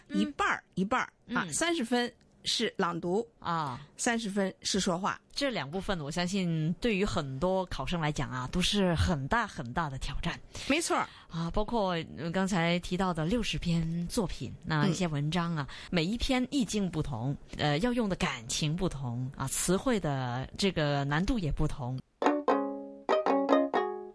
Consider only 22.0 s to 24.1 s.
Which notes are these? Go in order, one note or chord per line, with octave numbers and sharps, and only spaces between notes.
D4 F#4 D5
G#3 C#4 C5
G4 A#4 D#5
G3 A3 C#4
C#4 F4 D#5
G#3 F#4 G#4